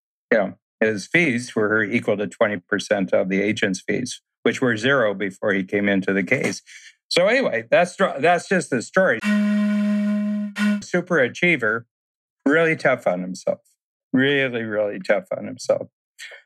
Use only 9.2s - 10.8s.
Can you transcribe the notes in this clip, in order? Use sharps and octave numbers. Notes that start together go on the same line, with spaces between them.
G#3
G#3